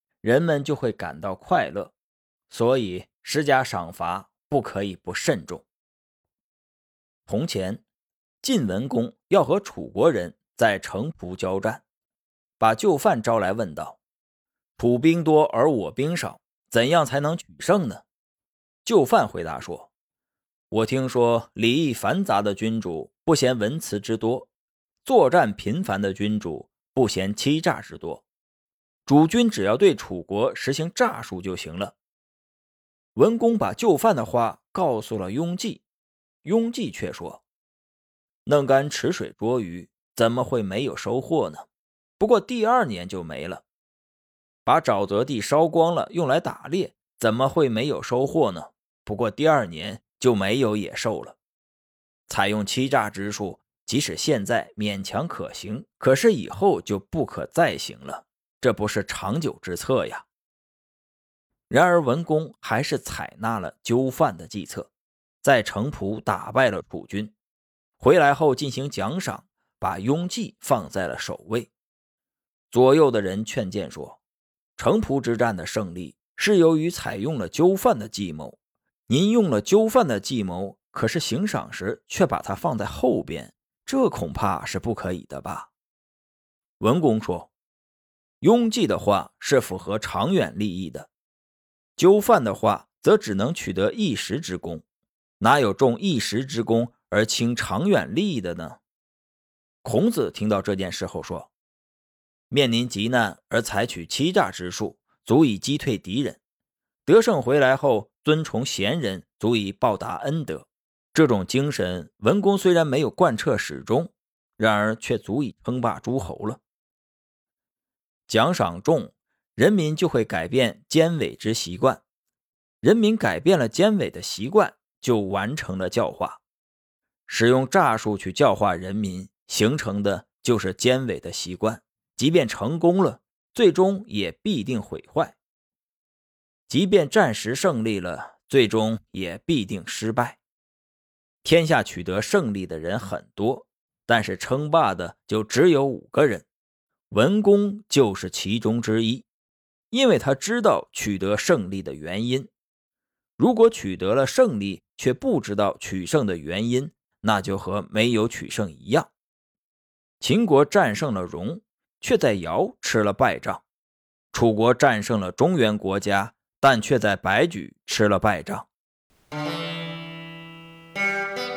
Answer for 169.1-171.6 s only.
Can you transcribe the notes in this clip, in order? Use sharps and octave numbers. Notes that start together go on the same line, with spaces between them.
D3
E3
G3
B3